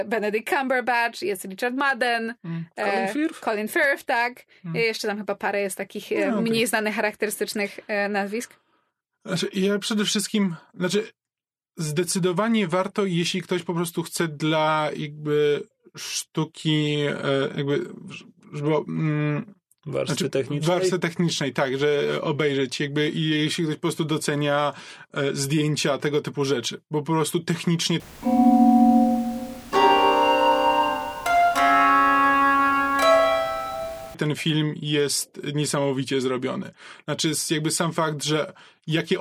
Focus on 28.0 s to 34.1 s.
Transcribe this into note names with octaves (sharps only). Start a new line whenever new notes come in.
A#3 B3 C#4 C5 F#5
C4 D4 G4 A#4 C5 C#5 A#5
F5
C4 C#4 G4
E5 G5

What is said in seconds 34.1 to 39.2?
ten film jest niesamowicie zrobiony. Znaczy jakby sam fakt, że jakie